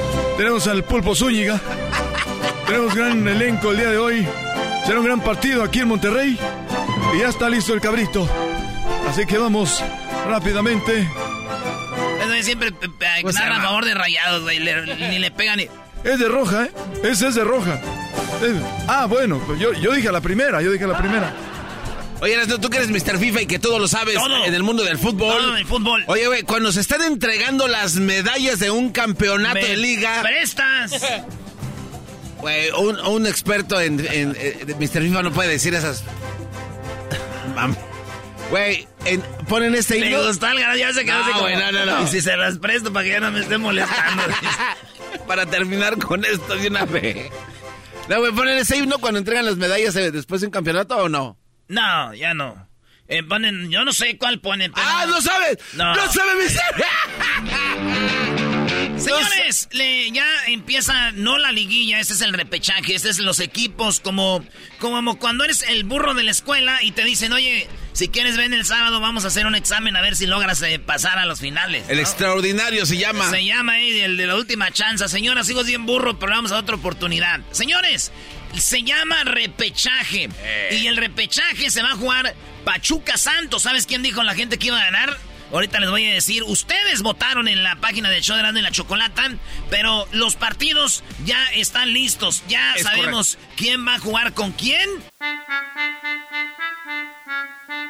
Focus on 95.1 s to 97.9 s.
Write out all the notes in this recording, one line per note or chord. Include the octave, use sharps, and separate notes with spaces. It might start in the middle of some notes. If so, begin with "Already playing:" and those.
D4
C#4
D4
D4
D4
E4
D4
C#4
D4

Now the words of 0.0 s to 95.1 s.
Tenemos al Pulpo Zúñiga. Tenemos gran elenco el día de hoy. Será un gran partido aquí en Monterrey. Y ya está listo el cabrito. Así que vamos rápidamente. Eso es siempre Pues, narra a favor de rayados, güey. ni le pegan ni. Es de roja, ¿eh? Ese es de roja. Es- Ah, bueno, pues yo, yo dije a la primera, yo dije a la primera. Oye, Erasno, tú que eres Mr. FIFA y que todo lo sabes Todo. en el mundo del fútbol. Todo en el fútbol. Oye, güey, cuando se están entregando las medallas de un campeonato Me de liga. prestas. Güey, un, un experto en, en- eh, Mr. FIFA no puede decir esas. Güey, en- ponen este garage, ya se quedó No, así como. no, no. Y si se las presto para que ya no me esté molestando. Para terminar con esto de una vez. No, güey, ponen ese himno cuando entregan las medallas eh, después de un campeonato o no. No, ya no. Eh, ponen, yo no sé cuál ponen. pero- ¡Ah, no sabes! No. ¡No sabe Mr. Señores, le- ya empieza no la liguilla, este es el repechaje, este es los equipos como, como cuando eres el burro de la escuela y te dicen, oye, si quieres ven el sábado vamos a hacer un examen a ver si logras eh, pasar a los finales. El extraordinario se llama. Se llama eh, el de la última chance. Señora, sigo bien burro, pero vamos a otra oportunidad. Señores, se llama repechaje. Y el repechaje se va a jugar Pachuca Santos. ¿Sabes quién dijo la gente que iba a ganar? Ahorita les voy a decir, ustedes votaron en la página de Grande y la Chocolata, pero los partidos ya están listos, ya Es sabemos quién va a jugar con quién